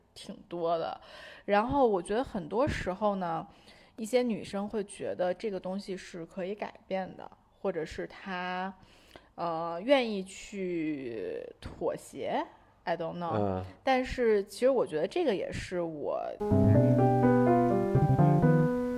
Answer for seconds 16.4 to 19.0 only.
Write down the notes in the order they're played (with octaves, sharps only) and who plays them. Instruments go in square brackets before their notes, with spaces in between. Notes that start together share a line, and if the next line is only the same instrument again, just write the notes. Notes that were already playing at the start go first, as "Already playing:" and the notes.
Already playing: [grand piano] G#3
[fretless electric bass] G2 [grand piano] C3
[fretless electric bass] G#2
[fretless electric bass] B2 [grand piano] D4
[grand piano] G4
B3
F4
G3
[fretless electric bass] C3 [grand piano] G4
[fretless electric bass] D3
C3
[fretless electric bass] D3 [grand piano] F3
[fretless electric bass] D#3 [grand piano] B3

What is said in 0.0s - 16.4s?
挺多的。然后我觉得很多时候呢，一些女生会觉得这个东西是可以改变的，或者是她呃愿意去妥协。I don't know，、嗯但是其实我觉得这个也是我